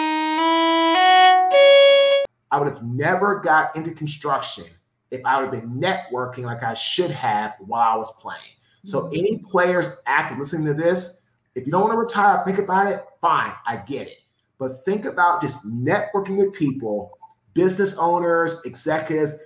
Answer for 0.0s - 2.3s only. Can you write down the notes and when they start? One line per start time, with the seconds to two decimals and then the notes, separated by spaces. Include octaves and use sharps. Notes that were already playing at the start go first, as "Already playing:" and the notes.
Already playing: D#4
0.38 E4
0.95 F#4
1.53 C#5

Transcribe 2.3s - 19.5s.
I would have never got into construction if I would have been networking like I should have while I was playing. So, mm-hmm. any players active listening to this, if you don't want to retire, think about it. Fine, I get it. But think about just networking with people, business owners, executives.